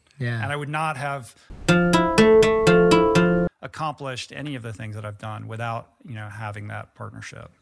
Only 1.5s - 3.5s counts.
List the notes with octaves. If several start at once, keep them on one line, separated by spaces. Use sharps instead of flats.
F3
E4
A3
A3
F3
E4
F3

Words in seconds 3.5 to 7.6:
accomplished any of the things that i've done without you know having that partnership.